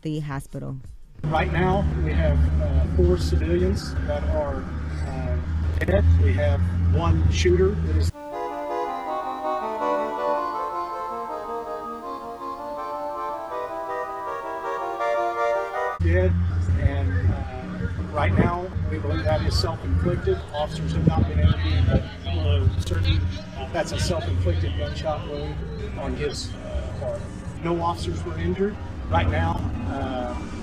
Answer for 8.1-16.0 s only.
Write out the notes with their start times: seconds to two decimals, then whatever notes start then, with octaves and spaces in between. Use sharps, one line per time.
8.13 D4
8.31 F4 G#4 B4
8.50 D4
8.69 F4 G#4 B4
8.87 C4
9.06 D#4 F#4
9.24 C4
9.43 D#4 F#4
9.61 A3
9.80 D4 F#4 B4
9.98 A3
10.17 D4 F#4 B4
10.36 F4
10.54 A4 C5
10.73 F4
10.91 A4 C5
11.10 A#3
11.29 D#4 G#4
11.47 A#3
11.65 D#4 G#4
11.84 A#3
12.02 C#4 F4
12.21 A#3
12.39 C#4 F4
12.58 D4
12.76 F4 A4 D5 G5
12.95 D4
13.14 F4 A4 D5 G5
13.32 E4
13.51 G4 B4 D#5
13.69 E4
13.87 G4 B4 D#5
14.06 E4
14.25 G4 A#4 C#5
14.43 E4
14.62 G4 A#4 C#5
14.81 F4
14.99 A#4 D5 F5
15.17 F4
15.36 A#4 D5 F5
15.54 G4
15.73 B4 D#5 F#5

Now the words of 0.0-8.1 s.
the hospital. Right now, we have uh, four civilians that are uh, dead. We have one shooter that is